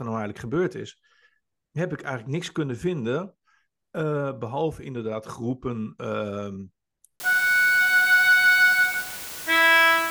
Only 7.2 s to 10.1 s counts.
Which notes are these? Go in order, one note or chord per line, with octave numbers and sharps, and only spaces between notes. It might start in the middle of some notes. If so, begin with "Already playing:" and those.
F#5
E4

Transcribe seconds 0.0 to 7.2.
nou eigenlijk gebeurd is, heb ik eigenlijk niks kunnen vinden, uh, behalve inderdaad groepen ehm,